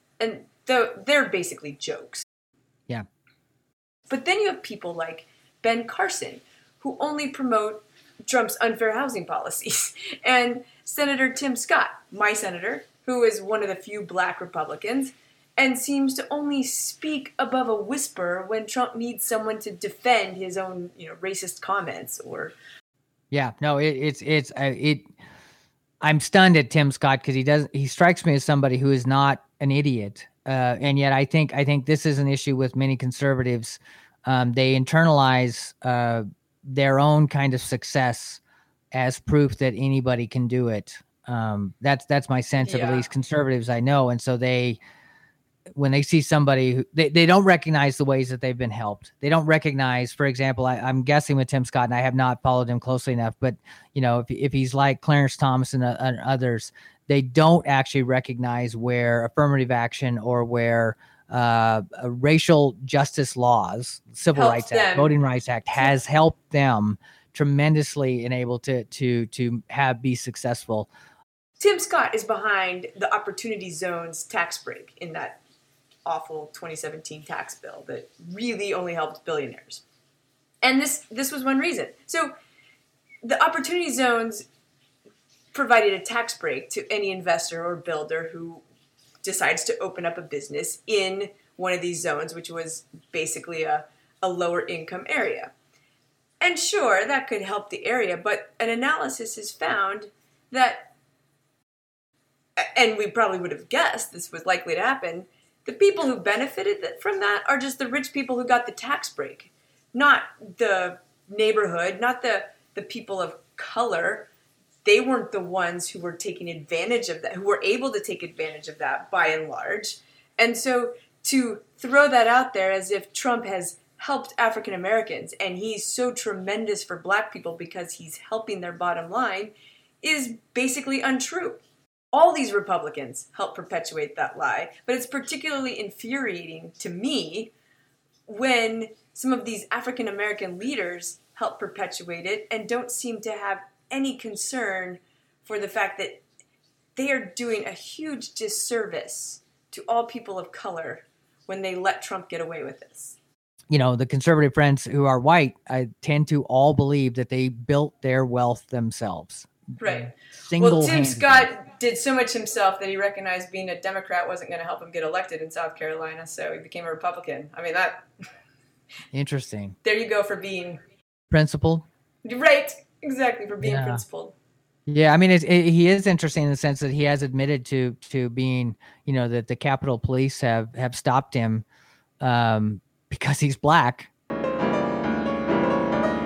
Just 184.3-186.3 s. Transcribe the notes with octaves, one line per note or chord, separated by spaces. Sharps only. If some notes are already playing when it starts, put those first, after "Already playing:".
Already playing: D2 C#3 E3 G3 A#3 C#5 D#5
C5
C#3 E3 G3 A#3
D5
D2
C#5
C#3 E3 G3 A#3
C5
C#5
D2 D5
D#5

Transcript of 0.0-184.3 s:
and they're basically jokes. Yeah. But then you have people like Ben Carson, who only promote Trump's unfair housing policies, and Senator Tim Scott, my senator, who is one of the few black Republicans, and seems to only speak above a whisper when Trump needs someone to defend his own, you know, racist comments or. Yeah, no, it, it's it's uh, it I'm stunned at Tim Scott because he does he strikes me as somebody who is not an idiot, uh, and yet I think I think this is an issue with many conservatives. Um, they internalize uh, their own kind of success as proof that anybody can do it. Um, that's that's my sense yeah. of at least conservatives I know, and so they when they see somebody who they, they don't recognize the ways that they've been helped they don't recognize for example I, am guessing with tim scott and i have not followed him closely enough but you know if, if he's like clarence thomas and, uh, and others they don't actually recognize where affirmative action or where uh, racial justice laws civil rights them. act voting rights act has helped them tremendously and able to to to have be successful Tim Scott is behind the Opportunity Zones tax break in that awful 2017 tax bill that really only helped billionaires. And this this was one reason. So the opportunity zones provided a tax break to any investor or builder who decides to open up a business in one of these zones, which was basically a, a lower income area. And sure, that could help the area, but an analysis has found that, and we probably would have guessed this was likely to happen, the people who benefited from that are just the rich people who got the tax break, not the neighborhood, not the, the people of color. They weren't the ones who were taking advantage of that, who were able to take advantage of that by and large. And so to throw that out there as if Trump has helped African Americans and he's so tremendous for black people because he's helping their bottom line is basically untrue all these Republicans help perpetuate that lie, but it's particularly infuriating to me when some of these African American leaders help perpetuate it and don't seem to have any concern for the fact that they are doing a huge disservice to all people of color when they let Trump get away with this. You know, the conservative friends who are white, I tend to all believe that they built their wealth themselves. Right. well, Tim Scott did so much himself that he recognized being a Democrat wasn't going to help him get elected in South Carolina, so he became a Republican. I mean, that. Interesting. There you go for being principled. Right. Exactly for being yeah. principled. Yeah, I mean, it, he is interesting in the sense that he has admitted to to being, you know, that the Capitol Police have have stopped him um, because he's black,